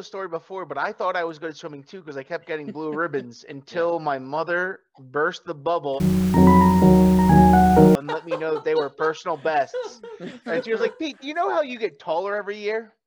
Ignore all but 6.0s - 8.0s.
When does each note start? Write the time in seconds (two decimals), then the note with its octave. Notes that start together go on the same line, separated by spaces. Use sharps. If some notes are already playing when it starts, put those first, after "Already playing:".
Already playing: F2 D#3 F#3
6.34 F2 D#3 F#3 A#5
6.47 B5
6.61 A#5
6.82 D#2 D#3 F#3
7.19 A#5
7.29 D#2 D#3 F#3 G#5
7.53 F#5
7.77 D#3 F#3 A#4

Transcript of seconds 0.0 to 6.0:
story before, but I thought I was good at swimming too because I kept getting blue ribbons until my mother burst the bubble